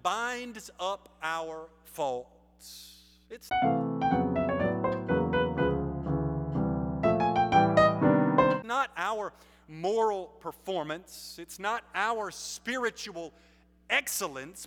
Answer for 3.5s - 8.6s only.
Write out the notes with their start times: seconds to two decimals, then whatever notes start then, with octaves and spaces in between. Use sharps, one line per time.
3.51 F#5
3.62 C3 E3 A3 F5
4.02 G5
4.11 F2 C#3 F#3 B3 F#5
4.36 E5
4.49 C#5
4.60 A2 F#3 B3 D5
4.84 C5
5.09 E2 C#3 F#3 A#3 B4
5.33 B4
5.57 D2 C#3 F3 G#3 B4
6.06 D2 C#3 E3
6.55 D2 C3 E3 G3
7.03 A#2 F3 A3 E5
7.20 G#5
7.36 G5
7.52 A2 E3 G3 G5
7.77 D#5
8.01 C3 D#3 G3 B3 D4
8.38 C5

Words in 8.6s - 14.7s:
not our moral performance, it's not our spiritual excellence,